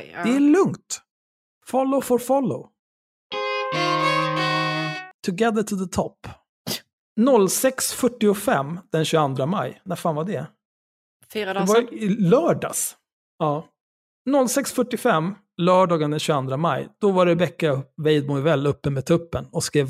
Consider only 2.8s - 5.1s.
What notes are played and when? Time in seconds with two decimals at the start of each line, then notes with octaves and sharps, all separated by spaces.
3.33 G#4 C5
3.73 D#3 F4
4.02 C#5
4.36 F#4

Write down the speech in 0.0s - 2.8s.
Ja. Det är lugnt. Follow for follow.